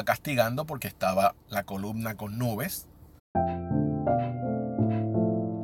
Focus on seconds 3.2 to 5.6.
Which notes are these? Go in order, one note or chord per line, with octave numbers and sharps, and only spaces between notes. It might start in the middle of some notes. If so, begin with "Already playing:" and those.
F2 E5 G5
D3 A3 C4
B2 D5 F5
A3 C4
A2
F3 A3